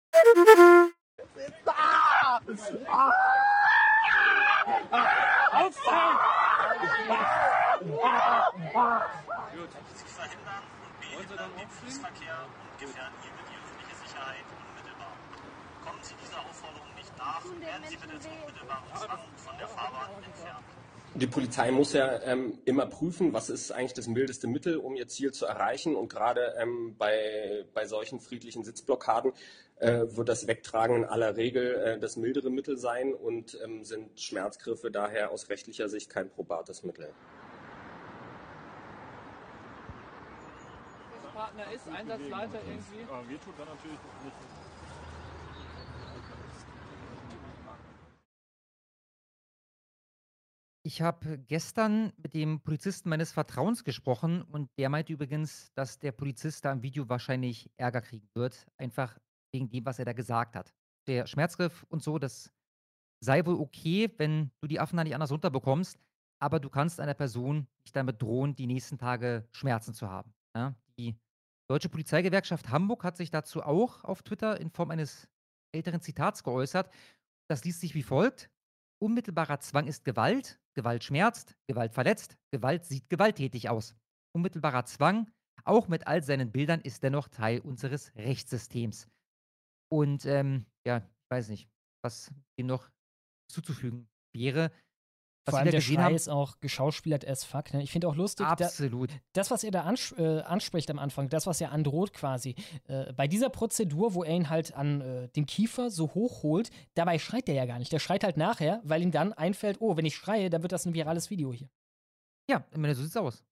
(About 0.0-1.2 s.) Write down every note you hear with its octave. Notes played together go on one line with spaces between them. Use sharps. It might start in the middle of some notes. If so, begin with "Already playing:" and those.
E5
A#4
F4
A4
F4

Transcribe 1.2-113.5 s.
Ah! Ah! Gut. Verhindern und behindern den Fußverkehr und gefährden hiermit die öffentliche Sicherheit unmittelbar. Kommen Sie dieser Aufforderung nicht nach, werden Sie zum unmittelbaren Zwang von der Fahrbahn entfernt. Die Polizei muss ja ähm, immer prüfen, was ist eigentlich das mildeste Mittel, um ihr Ziel zu erreichen. Und gerade ähm, bei, bei solchen friedlichen Sitzblockaden äh, wird das Wegtragen in aller Regel äh, das mildere Mittel sein und ähm, sind Schmerzgriffe daher aus rechtlicher Sicht kein probates Mittel. Partner ist, Einsatzleiter irgendwie. Aber mir tut dann natürlich nicht. Ich habe gestern mit dem Polizisten meines Vertrauens gesprochen und der meinte übrigens, dass der Polizist da im Video wahrscheinlich Ärger kriegen wird, einfach wegen dem, was er da gesagt hat. Der Schmerzgriff und so, das sei wohl okay, wenn du die Affen da nicht anders runterbekommst, aber du kannst einer Person nicht damit drohen, die nächsten Tage Schmerzen zu haben. Ja? Die Deutsche Polizeigewerkschaft Hamburg hat sich dazu auch auf Twitter in Form eines älteren Zitats geäußert. Das liest sich wie folgt. Unmittelbarer Zwang ist Gewalt, Gewalt schmerzt, Gewalt verletzt, Gewalt sieht gewalttätig aus. Unmittelbarer Zwang, auch mit all seinen Bildern, ist dennoch Teil unseres Rechtssystems. Und ähm, ja, ich weiß nicht, was dem noch zuzufügen wäre. Was Vor allem der Schrei haben- ist auch geschauspielert as fuck. Ne? Ich finde auch lustig, Absolut. Da, das, was er da ans äh, anspricht am Anfang, das, was er androht quasi, äh, bei dieser Prozedur, wo er ihn halt an äh, den Kiefer so hoch holt, dabei schreit er ja gar nicht. Der schreit halt nachher, weil ihm dann einfällt, oh, wenn ich schreie, dann wird das ein virales Video hier. Ja, ich meine, so sieht's aus.